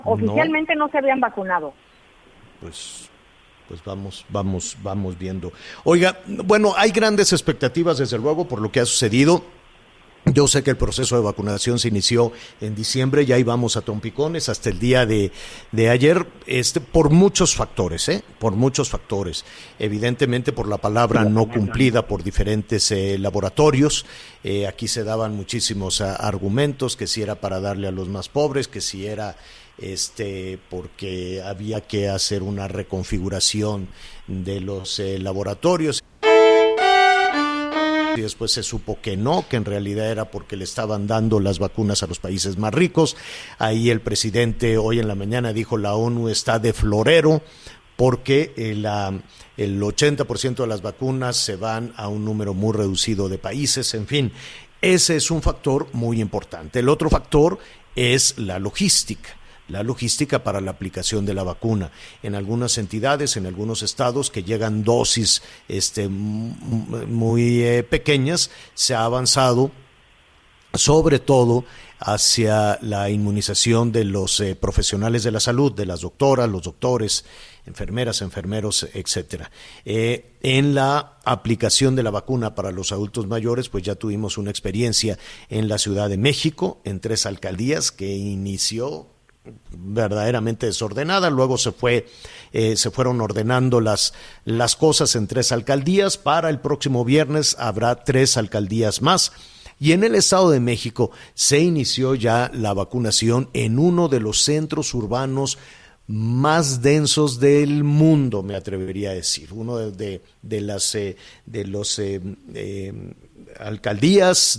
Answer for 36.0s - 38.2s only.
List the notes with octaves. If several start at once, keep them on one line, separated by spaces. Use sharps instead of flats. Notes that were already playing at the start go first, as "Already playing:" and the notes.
E4 A4
G4 F#5
D4 D5
D#4